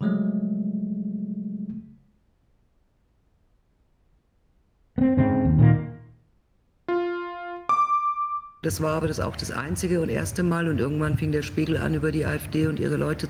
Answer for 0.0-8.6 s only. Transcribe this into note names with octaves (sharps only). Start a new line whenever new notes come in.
C#3 F3 F#3 G#3 A3
B3 C4
G#2 C#3 C4
D#2
A#2 D#3 G3 A#3
F4
D6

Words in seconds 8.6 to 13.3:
das war aber das auch das einzige und erste Mal und irgendwann fing der Spiegel an, über die AfD und ihre Leute